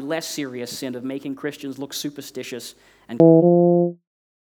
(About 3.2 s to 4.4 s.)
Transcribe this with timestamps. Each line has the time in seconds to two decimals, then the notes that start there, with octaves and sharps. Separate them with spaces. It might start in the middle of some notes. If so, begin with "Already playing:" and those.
Already playing: E3
3.42 F3